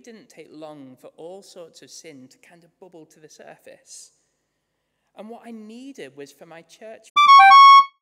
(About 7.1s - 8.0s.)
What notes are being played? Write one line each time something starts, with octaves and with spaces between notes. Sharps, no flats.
D6
C#6
G5
C#6